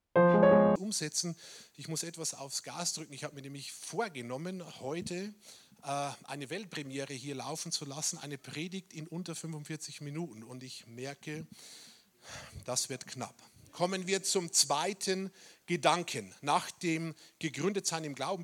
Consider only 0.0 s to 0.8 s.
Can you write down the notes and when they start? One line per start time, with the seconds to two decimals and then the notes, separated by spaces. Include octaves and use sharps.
0.16 F3 C5
0.34 G#3
0.43 C#5
0.51 G#3